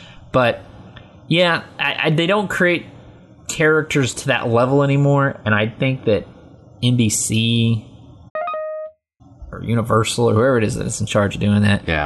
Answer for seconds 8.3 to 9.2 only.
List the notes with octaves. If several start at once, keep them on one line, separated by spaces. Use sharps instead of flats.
D#5
F5
D#6
D#5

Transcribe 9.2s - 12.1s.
or Universal or whoever it is that's in charge of doing that Yeah.